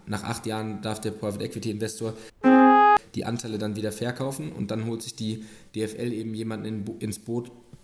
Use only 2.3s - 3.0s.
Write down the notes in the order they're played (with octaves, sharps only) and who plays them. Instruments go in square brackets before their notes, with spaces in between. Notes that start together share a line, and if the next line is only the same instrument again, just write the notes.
[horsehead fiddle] C4 [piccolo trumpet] G#4